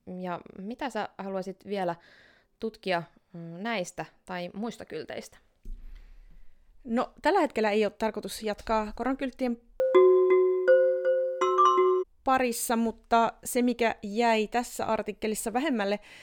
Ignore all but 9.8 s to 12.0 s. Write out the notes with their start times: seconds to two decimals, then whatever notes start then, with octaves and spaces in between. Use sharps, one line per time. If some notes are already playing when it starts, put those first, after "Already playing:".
Already playing: C5
9.95 F#4
10.30 F#4
10.68 C5
11.05 C5
11.41 F#4 C6 E6
11.58 D6
11.65 C6 E6
11.78 F#4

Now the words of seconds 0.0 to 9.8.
ja mitä sä haluaisit vielä tutkia mm, näistä tai muista kylteistä? No tällä hetkellä ei ole tarkoitus jatkaa koronkylttien